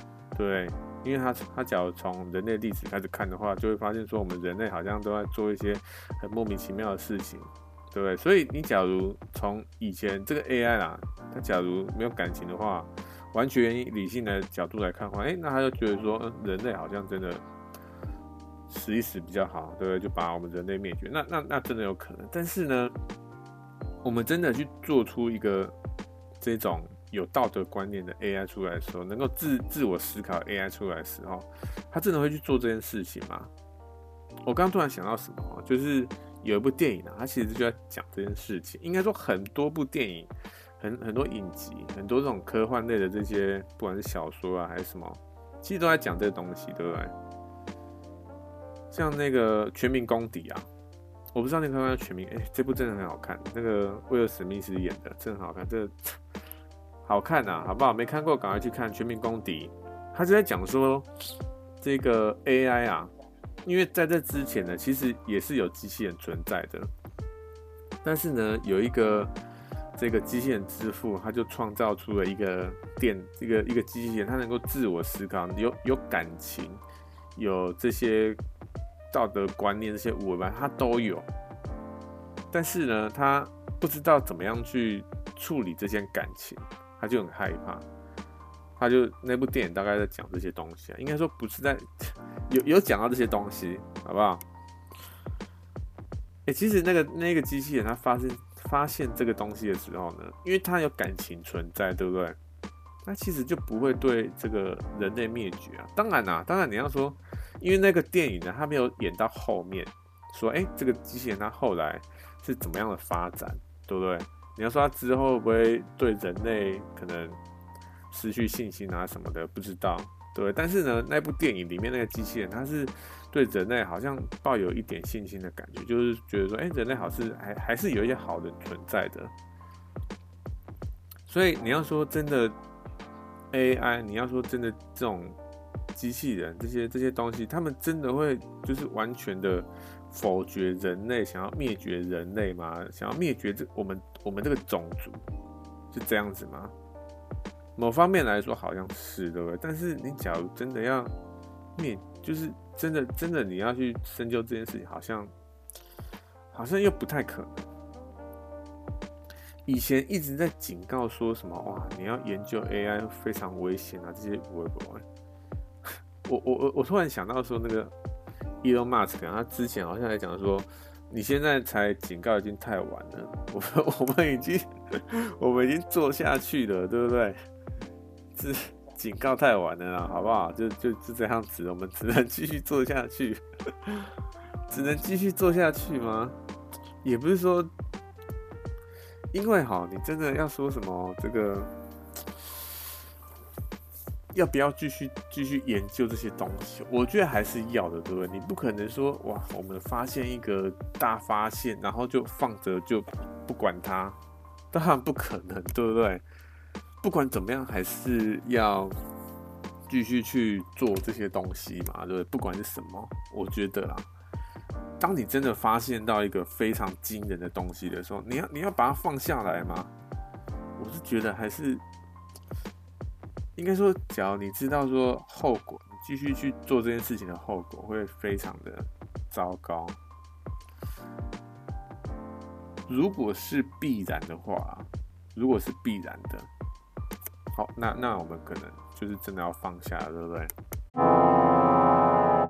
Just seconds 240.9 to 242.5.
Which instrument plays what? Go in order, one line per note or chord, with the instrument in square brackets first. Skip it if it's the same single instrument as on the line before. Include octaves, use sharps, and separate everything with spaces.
[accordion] F2 C#3 E3 B3 C4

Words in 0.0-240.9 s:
对，因为他他假如从人类历史开始看的话，就会发现说我们人类好像都在做一些很莫名其妙的事情，对不对？所以你假如从以前这个 AI 啦，它假如没有感情的话，完全理性的角度来看的话，哎，那他就觉得说，嗯，人类好像真的死一死比较好，对不对？就把我们人类灭绝，那那那真的有可能。但是呢，我们真的去做出一个这种。有道德观念的 AI 出来的时候，能够自自我思考 AI 出来的时候，他真的会去做这件事情吗？我刚刚突然想到什么，就是有一部电影啊，它其实就在讲这件事情。应该说很多部电影，很很多影集，很多这种科幻类的这些，不管是小说啊还是什么，其实都在讲这个东西，对不对？像那个《全民公敌》啊，我不知道你看没看《全民》？哎，这部真的很好看，那个威尔史密斯演的，真的很好看，这个。好看呐、啊，好不好？没看过，赶快去看《全民公敌》。他是在讲说，这个 AI 啊，因为在这之前呢，其实也是有机器人存在的。但是呢，有一个这个机器人之父，他就创造出了一个电，一个一个机器人，它能够自我思考，有有感情，有这些道德观念，这些五官，它都有。但是呢，他不知道怎么样去处理这些感情。他就很害怕，他就那部电影大概在讲这些东西啊，应该说不是在有有讲到这些东西，好不好？哎、其实那个那个机器人，它发现发现这个东西的时候呢，因为他有感情存在，对不对？那其实就不会对这个人类灭绝啊。当然啦、当然你要说，因为那个电影呢，他没有演到后面，说哎、欸，这个机器人它后来是怎么样的发展，对不对？你要说他之后会不会对人类可能失去信心啊什么的，不知道，对。但是呢，那部电影里面那个机器人，他是对人类好像抱有一点信心的感觉，就是觉得说，哎，人类好是还还是有一些好的存在的。所以你要说真的 AI，你要说真的这种 机器人这些这些东西，他们真的会就是完全的。否决人类想要灭绝人类吗？想要灭绝这我们我们这个种族是这样子吗？某方面来说好像是，对不对？但是你假如真的要灭，就是真的真的你要去深究这件事情，好像好像又不太可能。以前一直在警告说什么哇，你要研究 AI 非常危险啊，这些会不会？我我我我突然想到说那个。Elon Musk 他之前好像还讲说，你现在才警告已经太晚了， 我们我们已经我们已经做下去了，对不对？是警告太晚了啦，好不好？就就就这样子，我们只能继续做下去，只能继续做下去吗？也不是说，因为哈，你真的要说什么这个。要不要继续继续研究这些东西？我觉得还是要的，对不对？你不可能说哇，我们发现一个大发现，然后就放着就不管它，当然不可能，对不对？不管怎么样，还是要继续去做这些东西嘛，对不对？不管是什么，我觉得啊，当你真的发现到一个非常惊人的东西的时候，你要你要把它放下来吗？我是觉得还是。应该说，只要你知道说后果，你继续去做这件事情的后果会非常的糟糕。如果是必然的话，如果是必然的，好，那那我们可能就是真的要放下，对不对？